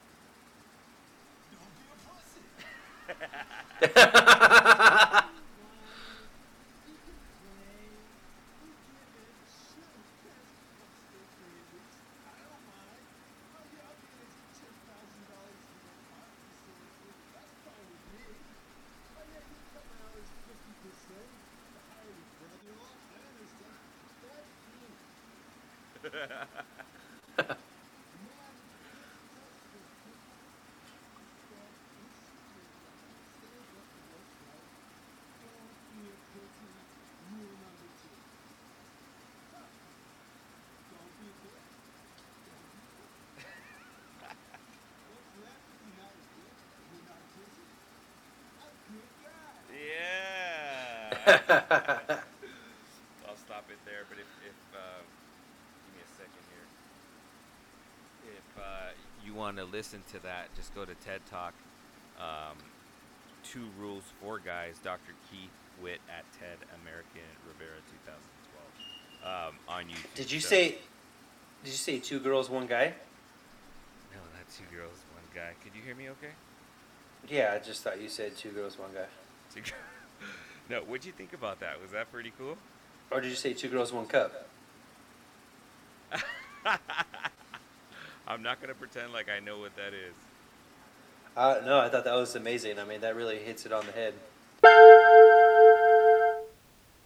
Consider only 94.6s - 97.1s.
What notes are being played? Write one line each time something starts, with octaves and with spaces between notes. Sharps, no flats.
A4 F5 G6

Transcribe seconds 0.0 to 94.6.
Don't be a pussy. Yeah. I'll stop it there, but if, if uh, give me a second here. If uh, you want to listen to that, just go to TED Talk. Um, Two Rules for Guys, Dr. Keith Witt at TED American Riviera 2012 um, on YouTube. Did you So- say? Did you say two girls, one guy? No, not two girls, one guy. Could you hear me okay? Yeah, I just thought you said two girls, one guy. Two gir- no, what'd you think about that? Was that pretty cool? Or did you say two girls, one cup? I'm not gonna pretend like I know what that is. Uh, no, I thought that was amazing. I mean, that really hits it on the head.